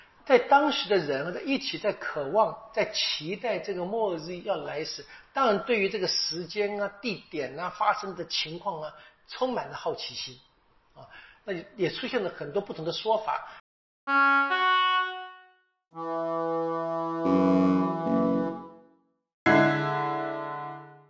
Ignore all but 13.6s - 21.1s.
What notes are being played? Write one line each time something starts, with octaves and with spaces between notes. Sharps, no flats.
C#4
F#4
E3
F#2
F#1
D3 G#3 E4 F#6 G#6 C7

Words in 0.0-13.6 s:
在当时的人在一起在渴望、在期待这个末日要来时，当然对于这个时间啊、地点啊发生的情况啊，充满了好奇心啊。那也出现了很多不同的说法。